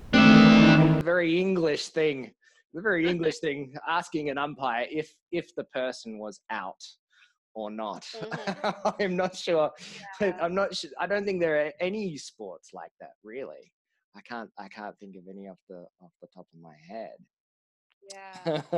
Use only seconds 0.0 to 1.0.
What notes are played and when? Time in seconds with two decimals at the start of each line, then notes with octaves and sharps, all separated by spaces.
0.14 D#3 E3 A3 C4 D4 E5